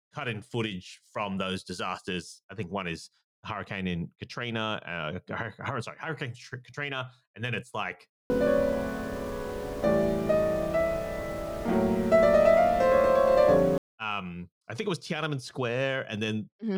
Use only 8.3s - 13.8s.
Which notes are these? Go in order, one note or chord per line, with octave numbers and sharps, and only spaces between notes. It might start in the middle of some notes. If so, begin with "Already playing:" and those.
Already playing: D2 C#3 F#3 A3 C4 B4
D5
C#5
A2 E3 G3 D5
D#5
E5
A2 F#3 A#3
E5
D5
D#5
E5
F5
C5
C#5
C5
C#5
C5
D5
F2 D3 G3 C#5